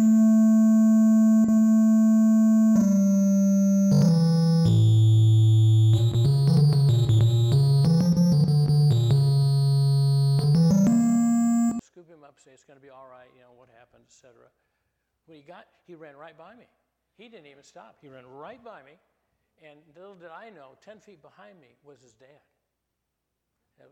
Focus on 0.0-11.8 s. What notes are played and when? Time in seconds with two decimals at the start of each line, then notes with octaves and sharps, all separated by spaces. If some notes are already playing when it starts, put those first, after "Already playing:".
Already playing: A3
1.48 A3
2.76 G3
3.91 D3
4.02 E3
4.65 A2
5.93 A#2
6.14 A#2
6.25 C#3
6.48 E3
6.57 D3
6.73 C#3
6.89 A#2
7.09 A2
7.21 A#2
7.52 C#3
7.85 E3
8.01 F3
8.16 F3
8.32 D3
8.48 D3
8.69 D3
8.91 A#2
9.11 C#3
10.39 D3
10.55 E3
10.71 G3
10.87 A#3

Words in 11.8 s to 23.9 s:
scoop him up, say, It's going to be all right, you know, what happened, etc. When he got, he ran right by me. He didn't even stop. He ran right by me, and little did I know, 10 feet behind me was his dad. That